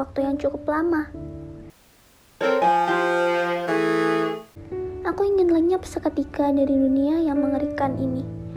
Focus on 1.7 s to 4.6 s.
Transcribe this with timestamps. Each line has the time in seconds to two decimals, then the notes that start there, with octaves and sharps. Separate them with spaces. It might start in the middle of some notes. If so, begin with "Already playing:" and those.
2.41 C4 A4 A#4 C#5
2.62 F3 G#5
2.88 F4 G4
3.67 E3 A3 G#4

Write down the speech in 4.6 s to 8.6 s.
Aku ingin lenyap seketika dari dunia yang mengerikan ini.